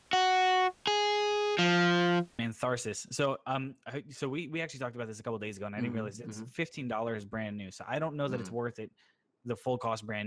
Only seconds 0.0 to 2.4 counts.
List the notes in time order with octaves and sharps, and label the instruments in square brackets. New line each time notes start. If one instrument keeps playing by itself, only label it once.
[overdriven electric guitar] F#4
G#4
F3